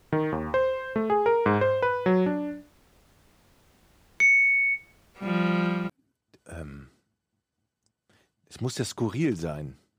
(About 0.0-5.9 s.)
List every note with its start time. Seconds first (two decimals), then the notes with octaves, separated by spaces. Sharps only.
0.12 D#3
0.32 D#2
0.54 C5
0.96 A3
1.10 G#4
1.26 A#4
1.46 G#2
1.61 C5
1.82 B4
2.06 F#3
2.26 D4
4.20 C#7
5.19 F3 G3